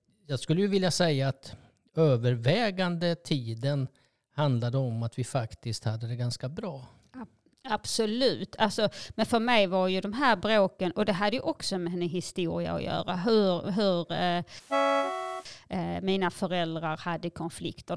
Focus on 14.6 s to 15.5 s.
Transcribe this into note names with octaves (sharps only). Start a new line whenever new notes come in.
C#4 E5
F#4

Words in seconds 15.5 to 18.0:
eh, mina föräldrar hade konflikter.